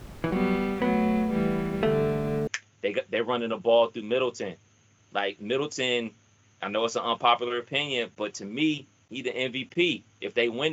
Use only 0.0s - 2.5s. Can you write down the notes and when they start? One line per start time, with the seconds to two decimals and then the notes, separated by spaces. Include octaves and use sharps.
0.24 E3
0.31 F#3 G3 B3
0.82 F#3 A3 B3
1.32 E3 G3
1.83 D3 A3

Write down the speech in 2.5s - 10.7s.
They got they're running the ball through Middleton. Like Middleton, I know it's an unpopular opinion, but to me, he the MVP if they win